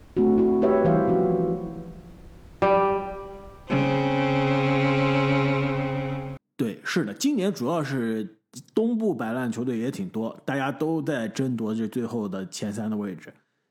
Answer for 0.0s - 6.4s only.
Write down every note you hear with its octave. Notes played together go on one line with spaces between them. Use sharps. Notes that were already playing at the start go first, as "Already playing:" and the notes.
A3 C4 D4 F#4
E4 F#4
E4 G4 B4 C#5 E5
E3 G3 C5 F5
F3 C#4 F#4
G3
C#3 C4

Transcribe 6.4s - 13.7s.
对，是的，今年主要是东部摆烂球队也挺多，大家都在争夺这最后的前三的位置，